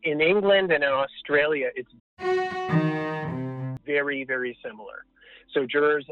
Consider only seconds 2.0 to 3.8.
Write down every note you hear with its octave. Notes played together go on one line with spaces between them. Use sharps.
F#4
D#3
C3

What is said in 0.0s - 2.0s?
in England and in Australia, it's